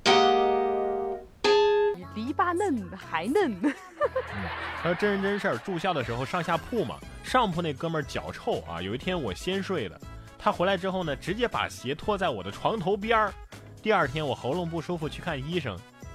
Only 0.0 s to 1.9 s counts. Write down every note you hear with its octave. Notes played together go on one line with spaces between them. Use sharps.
G#3 A#3 G4 D#5 F#5
G#4 A5